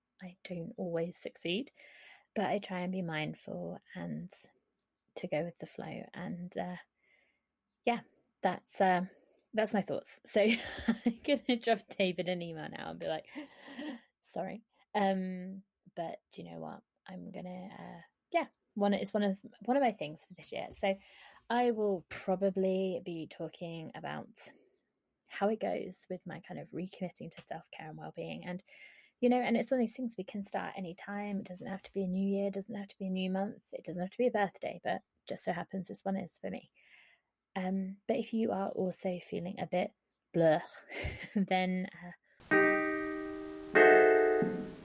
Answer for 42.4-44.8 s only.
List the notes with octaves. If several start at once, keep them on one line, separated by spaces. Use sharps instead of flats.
D#4 G4
D#4 F#4 G#4 A4 C5 E5